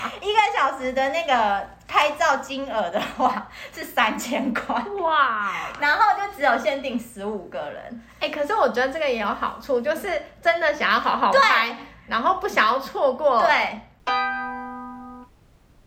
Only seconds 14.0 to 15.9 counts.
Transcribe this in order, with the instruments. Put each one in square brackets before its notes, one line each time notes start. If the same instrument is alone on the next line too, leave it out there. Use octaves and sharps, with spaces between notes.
[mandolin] B3 G5